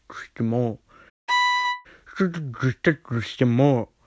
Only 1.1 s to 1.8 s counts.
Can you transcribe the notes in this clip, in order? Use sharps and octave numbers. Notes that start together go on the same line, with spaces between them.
B5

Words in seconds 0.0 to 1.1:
しても、